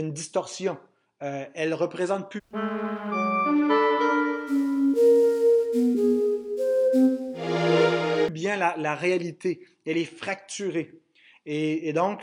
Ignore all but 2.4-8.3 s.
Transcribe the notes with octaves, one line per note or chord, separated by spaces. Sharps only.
G#3 A3
F#3 D6
D4
A4 B5
A#4
C#4
A#4
B3
G#4
C5
C4
E3 F4 G#4 A#4 D5 F5
D#4 G#4 A#4